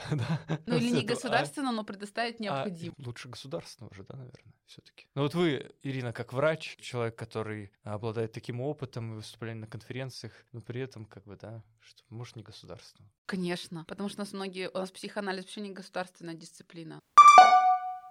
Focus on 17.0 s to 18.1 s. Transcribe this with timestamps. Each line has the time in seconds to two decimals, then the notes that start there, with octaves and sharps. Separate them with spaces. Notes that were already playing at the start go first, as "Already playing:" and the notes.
17.18 D6
17.28 D6
17.38 F#5